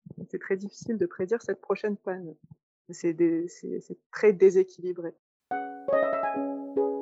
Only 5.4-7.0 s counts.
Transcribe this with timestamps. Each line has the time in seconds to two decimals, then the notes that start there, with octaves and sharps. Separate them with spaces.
5.51 C#4 G#4 B4 F#5
5.88 C#5
5.93 C#4 G#4 B4 D#5
6.03 E5
6.13 E5
6.23 G#5
6.34 C#4 G#4 B4
6.76 C#4 G#4 B4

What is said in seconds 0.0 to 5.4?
c'est très difficile de prédire cette prochaine panne. C'est très déséquilibré.